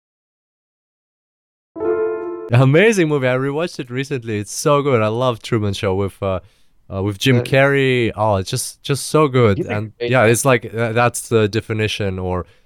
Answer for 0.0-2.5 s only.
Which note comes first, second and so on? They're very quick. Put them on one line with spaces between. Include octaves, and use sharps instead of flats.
E4 A4 F4